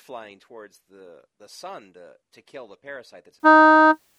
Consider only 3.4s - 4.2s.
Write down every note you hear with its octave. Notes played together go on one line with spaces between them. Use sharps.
D#4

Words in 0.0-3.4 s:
flying towards the, the sun to, to kill the parasite that's